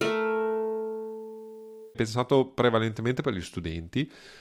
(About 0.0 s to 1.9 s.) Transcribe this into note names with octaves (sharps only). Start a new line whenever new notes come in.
A3 A#4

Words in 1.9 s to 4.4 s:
pensato prevalentemente per gli studenti.